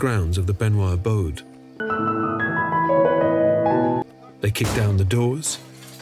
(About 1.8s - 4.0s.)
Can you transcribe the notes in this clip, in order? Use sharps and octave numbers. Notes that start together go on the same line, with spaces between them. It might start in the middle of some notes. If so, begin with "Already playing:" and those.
Already playing: A3 F#6
E6
A2
E6
A2 D#6
G#6
E3
B5
E3 B5
C#5
E3
B4
A2 D#5
A2
G#5
B2 A5